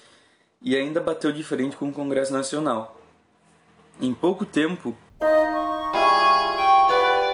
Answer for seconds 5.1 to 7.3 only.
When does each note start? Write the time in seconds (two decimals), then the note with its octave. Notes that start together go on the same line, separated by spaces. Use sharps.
5.21 D#4 D#5 F5 C6
5.54 C#6
5.93 G3 F4 G#4 E5
6.58 G5
6.89 G4 B4 D5 F#5